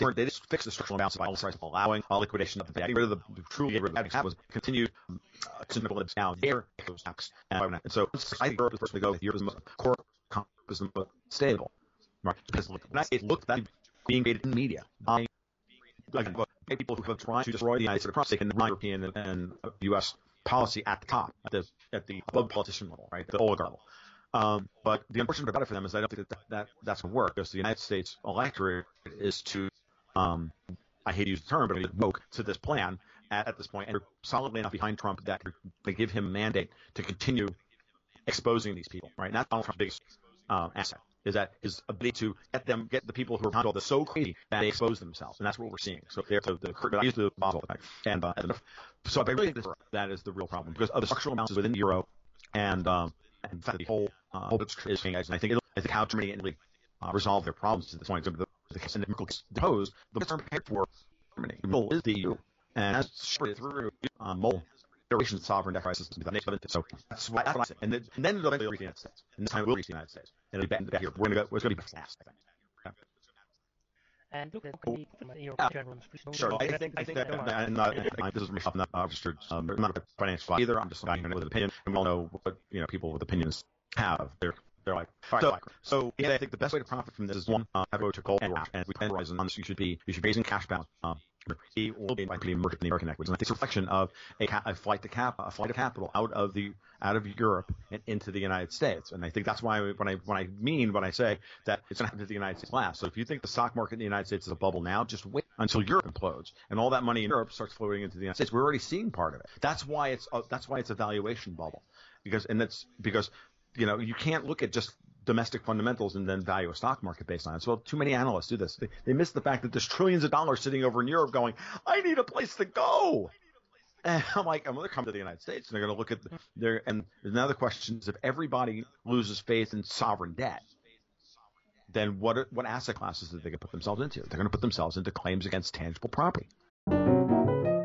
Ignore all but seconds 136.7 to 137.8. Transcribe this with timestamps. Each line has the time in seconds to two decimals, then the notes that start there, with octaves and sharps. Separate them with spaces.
136.87 F#1 D4
137.06 C3 F#3 C4 C#4
137.28 F#3 A#3 D#4 E4 F#4
137.44 C#3 B4
137.62 F3 D#5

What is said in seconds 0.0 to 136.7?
They, they just fixed the structural imbalance by price, allowing a liquidation of the getting rid of the truly get rid of that was continued um, uh, now there goes next. And, and so I think Europe is first to go. Europe is the most core is the most stable. Right? The States looked at being made in media by like, people who have tried to destroy the United States across in the European and, and U.S. policy at the top, at the at the above politician level, right, the oligarch level. Um, but the unfortunate about it for them is I don't think that, that that's going to work because the United States electorate is to, um, I hate to use the term, but woke to this plan at, at this point, and they're solidly enough behind Trump that they give him a mandate to continue exposing these people, right? That's Donald Trump's biggest um, asset is that his ability to get them, get the people who are behind all this so crazy that they expose themselves, and that's what we're seeing. So they're the, the I use the effect, and uh, so I really think that is the real problem because of the structural imbalances within the euro, and um, in fact the whole uh, hope is and I think I think how Germany and Italy uh, resolve their problems to this point. So the, the case in Merkel deposed, the term prepared for Germany. Mole is the EU, and as shepherded through uh, Mole, iteration of sovereign debt crisis So that's what, that's what I say. And then, and then it'll eventually reach the United States. And this time it will reach the United States. And it'll be back here. We're going to go. It's to be fast. I think. And look, that can be your Yeah. generals. Sure. I think I think get that, that that I'm not, I, this is myself, not uh, registered. Um, I'm not a financial advisor either. I'm just a guy with an opinion, and we all know what you know people with opinions have. They're they're like so. So yeah, I think the best way to profit from this is one, uh, have a go to gold and cash. And we plan horizon on this. You should be you should be raising cash balance. Um, the American equities. And it's a reflection of a, a flight to cap, a flight of capital out of the out of Europe and into the United States. And I think that's why when I when I mean when I say that it's going to happen to the United States last. So if you think the stock market in the United States is a bubble now, just wait until Europe implodes and all that money in Europe starts floating into the United States. We're already seeing part of it. That's why it's uh, that's why it's a valuation bubble because and that's because you know you can't look at just domestic fundamentals and then value a stock market based on it. So too many analysts do this. They, they miss the fact that there's trillions of dollars sitting over in Europe going, I need a place to go. And I'm like, I'm going to come to the United States and they're going to look at the, their, and another question is if everybody loses faith in sovereign debt, then what, what asset classes are they going to put themselves into? They're going to put themselves into claims against tangible property.